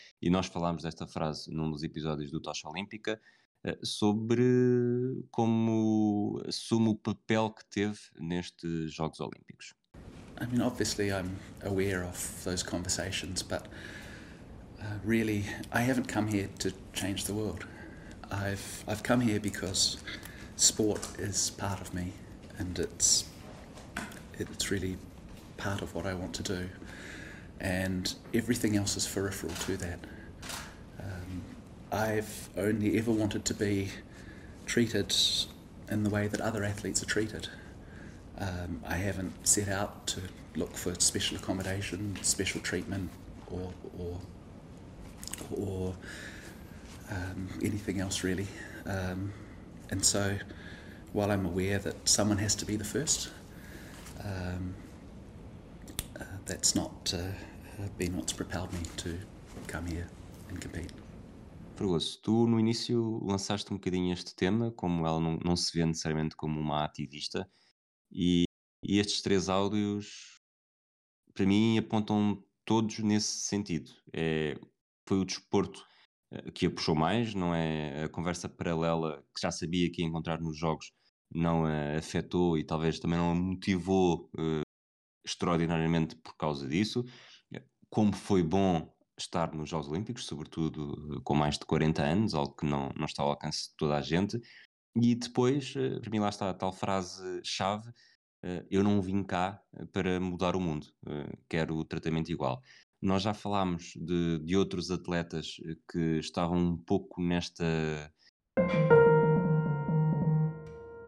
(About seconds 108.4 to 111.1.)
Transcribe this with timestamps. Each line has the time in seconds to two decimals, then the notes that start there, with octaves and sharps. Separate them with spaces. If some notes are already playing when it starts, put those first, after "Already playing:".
108.57 F3 C5
108.74 D#3
108.90 D3 A#4
109.06 D#3
109.23 D#3
109.36 F3
109.45 D#3
109.66 D3
109.88 D#3
110.13 D3
110.22 D#3